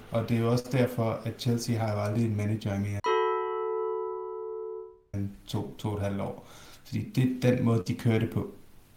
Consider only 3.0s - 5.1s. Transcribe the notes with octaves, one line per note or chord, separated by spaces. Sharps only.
F#4 A4 B5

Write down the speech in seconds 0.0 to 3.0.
Og det er jo også derfor, at Chelsea har jo aldrig en manager i mere